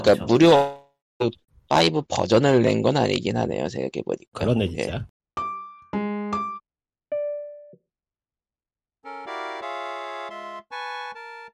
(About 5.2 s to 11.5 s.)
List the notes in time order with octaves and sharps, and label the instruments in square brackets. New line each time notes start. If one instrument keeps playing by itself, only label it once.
[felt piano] D6
G#3
D6
[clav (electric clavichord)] D5
[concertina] C#4 A4 A#4
E4 F#4 G4 A#4 D5 F5
F4 G#4 C#5 E5 F5
G#3 F4 E5 C6
B4 G#5 A5 C#6
A#4 A5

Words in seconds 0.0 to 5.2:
그러니까 저거. 무료 5 버전을 낸건 아니긴 하네요 생각해 보니까. 그렇네, 진짜.